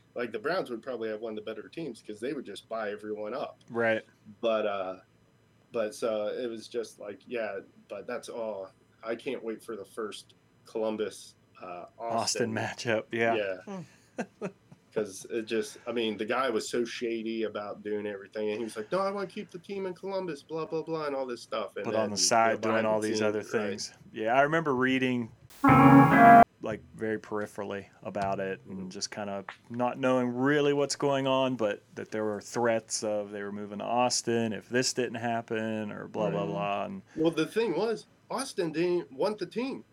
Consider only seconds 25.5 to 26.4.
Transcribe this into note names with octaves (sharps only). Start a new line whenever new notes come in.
C#4
C#3 E3 A#3 C4
C#4
C#4
G#3 A#3 C4 E4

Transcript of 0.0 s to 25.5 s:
like, the Browns would probably have one of the better teams because they would just buy everyone up. Right. But, uh, but so it was just like, yeah, but that's all. I can't wait for the first Columbus, uh, Austin Austin, matchup. Yeah. yeah. Because it just, I mean, the guy was so shady about doing everything. And he was like, no, I want to keep the team in Columbus, blah, blah, blah, and all this stuff. And But on then, the you side, know, doing all these scenes, other right. things. Yeah, I remember reading